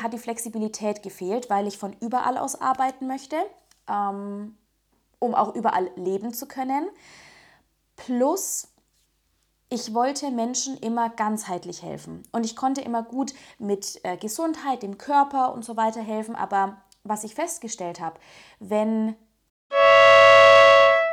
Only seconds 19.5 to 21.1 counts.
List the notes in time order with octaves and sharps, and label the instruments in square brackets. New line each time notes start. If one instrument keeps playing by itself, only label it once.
[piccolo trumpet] C#5 [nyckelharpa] E5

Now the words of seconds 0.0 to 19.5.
hat die Flexibilität gefehlt, weil ich von überall aus arbeiten möchte ähm, um auch überall leben zu können. Plus, ich wollte Menschen immer ganzheitlich helfen. Und ich konnte immer gut mit äh, Gesundheit, dem Körper und so weiter helfen. Aber was ich festgestellt habe, wenn